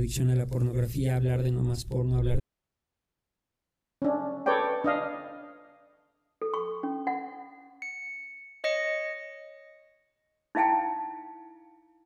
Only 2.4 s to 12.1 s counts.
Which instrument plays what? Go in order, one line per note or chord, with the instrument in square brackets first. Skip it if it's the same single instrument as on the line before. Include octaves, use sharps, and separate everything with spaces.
[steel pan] C#4 D4
A4 B4 C#5 D5 G5
D4 D#5 F5
[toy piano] A4
C#6
C#4
F#5
[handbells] C#7
C#5 D#5 A#6 C#7
[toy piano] D#4 E4 F5 G5 A5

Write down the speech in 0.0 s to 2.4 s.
adicción a la pornografía, hablar de no más porno, hablar